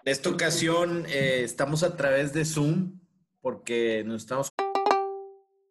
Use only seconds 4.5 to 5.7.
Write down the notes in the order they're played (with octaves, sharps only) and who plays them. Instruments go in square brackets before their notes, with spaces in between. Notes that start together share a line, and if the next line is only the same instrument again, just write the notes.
[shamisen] G4
G4
G#4
G4